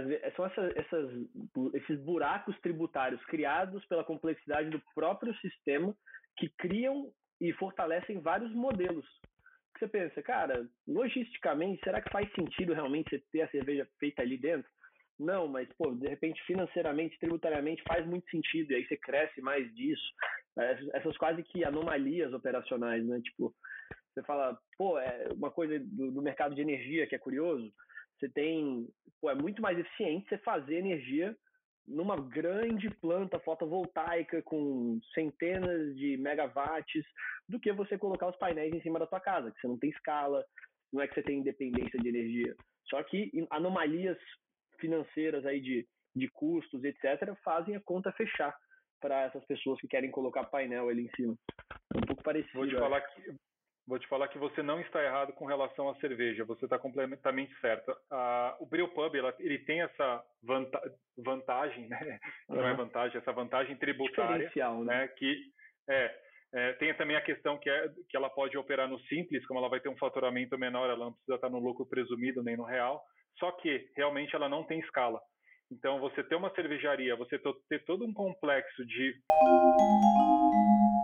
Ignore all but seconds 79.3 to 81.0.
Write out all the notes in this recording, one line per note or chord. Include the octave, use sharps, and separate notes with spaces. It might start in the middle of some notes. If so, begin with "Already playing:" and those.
Already playing: D#5 G5
C4 F4
G#3 G#5
G5
F5 G#5
C4 D#4
G#3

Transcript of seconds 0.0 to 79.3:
são essas, essas, esses buracos tributários criados pela complexidade do próprio sistema que criam e fortalecem vários modelos. Você pensa, cara, logisticamente, será que faz sentido realmente você ter a cerveja feita ali dentro? Não, mas, pô, de repente, financeiramente, tributariamente, faz muito sentido, e aí você cresce mais disso. Essas quase que anomalias operacionais, né? Tipo, você fala, pô, é uma coisa do, do mercado de energia que é curioso. Você tem, pô, é muito mais eficiente você fazer energia numa grande planta fotovoltaica com centenas de megawatts do que você colocar os painéis em cima da tua casa, que você não tem escala, não é que você tem independência de energia. Só que anomalias financeiras aí de, de custos, etc., fazem a conta fechar para essas pessoas que querem colocar painel ali em cima. É um pouco parecido. Vou te, falar que, vou te falar que você não está errado com relação à cerveja, você está completamente certo. Ah, o Brewpub, ela, ele tem essa vanta vantagem, né? Uhum. Não é vantagem, essa vantagem tributária, né? né? Que é, é, tem também a questão que, é, que ela pode operar no simples, como ela vai ter um faturamento menor, ela não precisa estar no lucro presumido nem no real. Só que realmente ela não tem escala. Então, você ter uma cervejaria, você ter todo um complexo de,